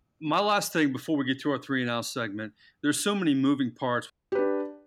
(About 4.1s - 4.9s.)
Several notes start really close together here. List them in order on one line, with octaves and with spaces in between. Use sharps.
G4 B4 D4